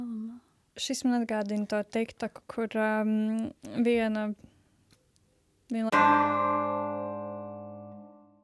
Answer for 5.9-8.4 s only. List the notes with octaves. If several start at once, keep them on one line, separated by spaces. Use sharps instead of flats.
G#2 D4 C5